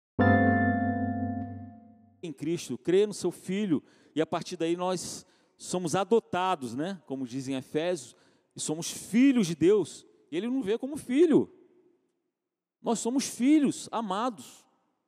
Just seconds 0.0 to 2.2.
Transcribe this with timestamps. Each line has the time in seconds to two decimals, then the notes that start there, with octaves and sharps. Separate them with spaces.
0.19 G2 A3 B3 C4 F5 A6